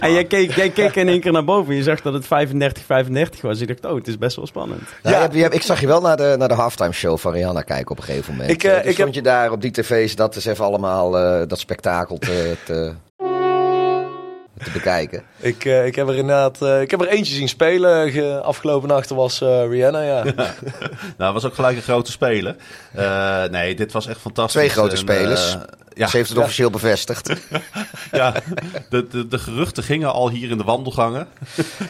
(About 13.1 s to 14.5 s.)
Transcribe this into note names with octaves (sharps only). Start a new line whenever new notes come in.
C#3 F4 F#4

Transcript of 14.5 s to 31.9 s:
te bekijken. Ik, eh, ik heb er inderdaad eh, ik heb er eentje zien spelen. Ge- afgelopen nacht was eh, Rihanna, ja. Nou, was ook gelijk een grote speler. Eh, nee, dit was echt fantastisch. Twee grote En, spelers. ja, Ze heeft het officieel bevestigd. ja de, de, de geruchten gingen al hier in de wandelgangen.